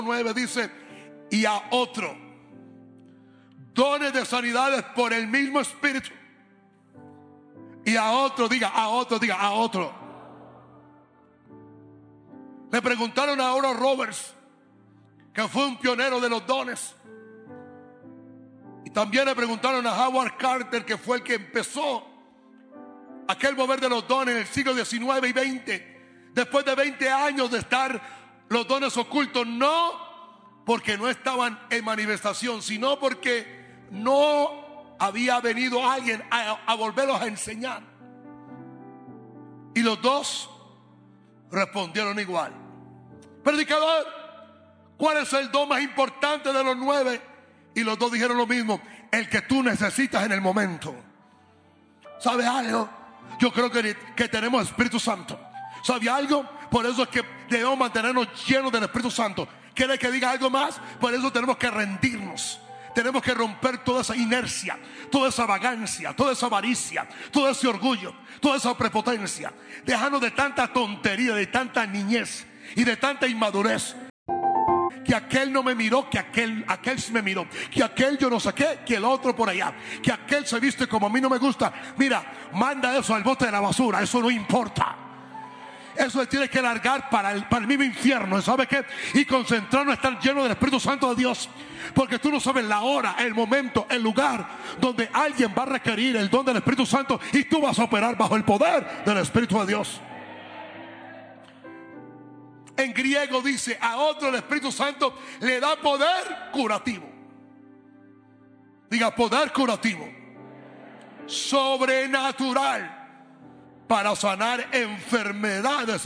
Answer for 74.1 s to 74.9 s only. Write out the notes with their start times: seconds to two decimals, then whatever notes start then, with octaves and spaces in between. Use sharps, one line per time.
74.28 F4 G5
74.43 G5
74.55 A5
74.68 F4 G5 C6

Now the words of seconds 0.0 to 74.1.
9, dice, y a otro, dones de sanidades por el mismo Espíritu y a otro, diga, a otro, diga, a otro. Le preguntaron a Oro Roberts, que fue un pionero de los dones. Y también le preguntaron a Howard Carter, que fue el que empezó aquel mover de los dones en el siglo XIX y XX. Después de 20 años de estar los dones ocultos, no porque no estaban en manifestación, sino porque no había venido alguien a, volverlos a enseñar. Y los dos respondieron igual. Predicador, ¿cuál es el don más importante de los nueve? Y los dos dijeron lo mismo, el que tú necesitas en el momento. ¿Sabe algo? Yo creo que, que tenemos Espíritu Santo. ¿Sabe algo? Por eso es que debemos mantenernos llenos del Espíritu Santo. ¿Quiere que diga algo más? Por eso tenemos que rendirnos. Tenemos que romper toda esa inercia, toda esa vagancia, toda esa avaricia, todo ese orgullo, toda esa prepotencia. Dejarnos de tanta tontería, de tanta niñez y de tanta inmadurez.